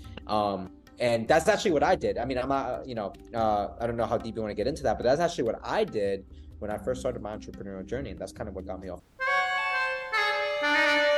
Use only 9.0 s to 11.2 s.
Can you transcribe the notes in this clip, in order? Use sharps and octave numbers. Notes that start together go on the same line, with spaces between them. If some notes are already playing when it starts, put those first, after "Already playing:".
C5
C#5 F#5
A5
C5
A4
G#4 D5
D4
D#4
D4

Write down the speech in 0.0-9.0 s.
Um, and that's actually what I did. I mean, I'm not, you know, uh, I don't know how deep you want to get into that, but that's actually what I did when I first started my entrepreneurial journey, and that's kind of what got me off